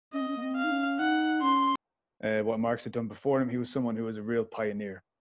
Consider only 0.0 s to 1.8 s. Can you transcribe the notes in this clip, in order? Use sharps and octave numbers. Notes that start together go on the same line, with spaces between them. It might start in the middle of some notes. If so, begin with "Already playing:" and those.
C#4 D#5
C4
C#4
A#3
C4
F5
D#4
C#4
D#4 F#5
C#4 C6